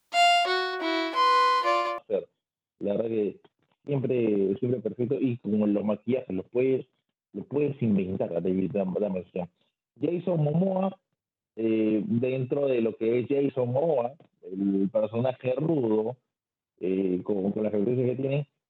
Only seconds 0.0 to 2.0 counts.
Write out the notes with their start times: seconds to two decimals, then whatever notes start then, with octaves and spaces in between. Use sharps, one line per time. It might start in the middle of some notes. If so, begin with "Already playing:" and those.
0.13 F5
0.47 F#4
0.80 E4 F#4
1.15 B4 C6
1.64 F4 D5